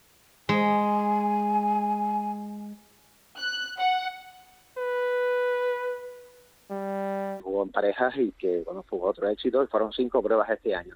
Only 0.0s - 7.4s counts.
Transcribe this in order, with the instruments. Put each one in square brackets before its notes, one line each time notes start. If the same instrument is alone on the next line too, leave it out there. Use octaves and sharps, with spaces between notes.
[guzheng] G#3 [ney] G#5
[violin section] F#6
F#5
[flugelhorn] B4
G3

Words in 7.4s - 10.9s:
jugó en parejas y que bueno fue otro éxito y fueron cinco pruebas este año.